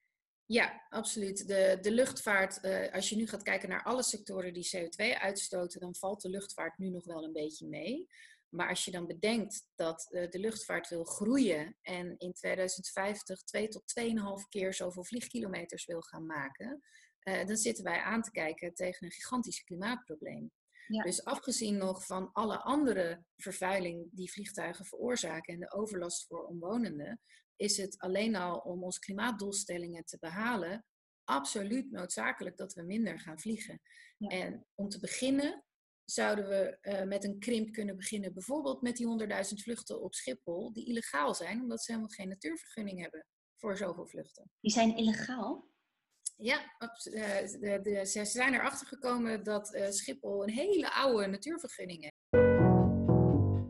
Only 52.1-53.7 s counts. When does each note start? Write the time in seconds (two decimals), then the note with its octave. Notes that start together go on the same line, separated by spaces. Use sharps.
52.33 F#1 B4
52.58 E2 B2 F#3
52.84 F#1
53.08 E2 B2 F#3
53.33 G1